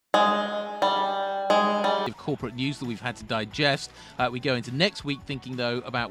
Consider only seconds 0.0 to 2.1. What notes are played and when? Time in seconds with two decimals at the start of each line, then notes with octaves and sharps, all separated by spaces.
0.14 G#3
0.82 G3
1.50 G#3
1.84 G3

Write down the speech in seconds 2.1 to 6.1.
of corporate news that we've had to digest. Uh, we go into next week thinking, though, about